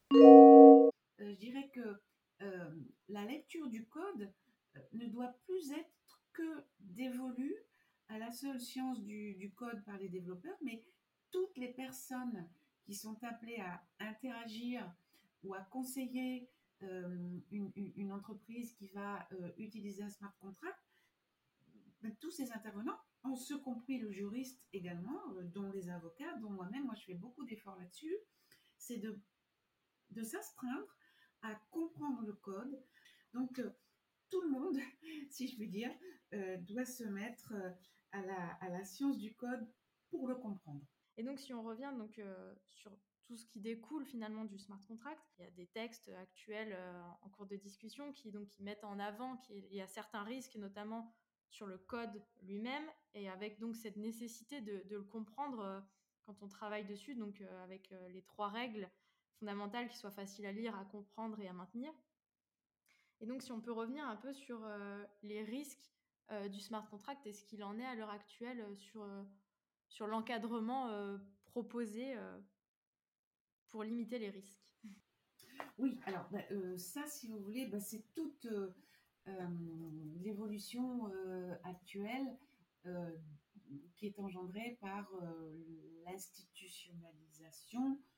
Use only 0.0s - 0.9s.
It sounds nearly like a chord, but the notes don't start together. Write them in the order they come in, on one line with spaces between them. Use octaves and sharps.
C#4 A#4 B4 D#5 F#5